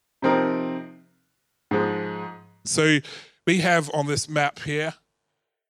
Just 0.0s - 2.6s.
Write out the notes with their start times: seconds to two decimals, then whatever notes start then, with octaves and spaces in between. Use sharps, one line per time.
0.22 C3 F3 C4 D#4 A#4
1.71 G#2 F3 G#3